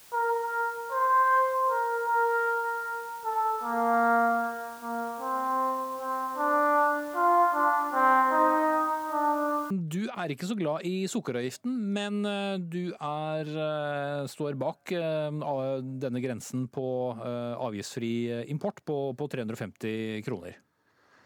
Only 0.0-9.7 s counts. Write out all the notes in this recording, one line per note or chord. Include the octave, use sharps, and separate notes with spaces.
A#4
C5
A#4
A#4
A4
A#3
A#3
C4
C4
D4
F4
D4
C4
D#4
D4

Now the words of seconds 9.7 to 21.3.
du er ikke så glad i sukkeravgiften, men eh, du er, eh, står bak denne grensen på avgiftsfri import på, på 350 kroner.